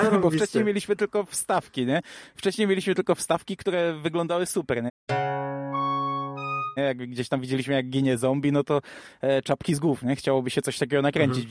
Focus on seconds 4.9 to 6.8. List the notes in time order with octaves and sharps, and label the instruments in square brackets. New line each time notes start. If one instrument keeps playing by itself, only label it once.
[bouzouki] C#3 F#5
[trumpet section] C#6
D#6